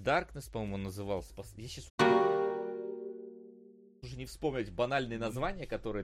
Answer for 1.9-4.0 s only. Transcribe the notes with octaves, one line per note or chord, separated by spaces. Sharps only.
G3 A#3 F#4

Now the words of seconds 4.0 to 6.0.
уже не вспомню эти банальные названия, которые